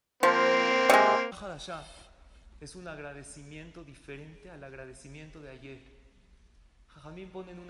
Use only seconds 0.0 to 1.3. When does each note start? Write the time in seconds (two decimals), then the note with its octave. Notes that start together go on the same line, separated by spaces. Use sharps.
0.23 F3 A#3 C4
0.90 C3 G#3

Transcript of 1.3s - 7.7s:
Hadashah es un agradecimiento diferente al agradecimiento de ayer. Jajamín ponen un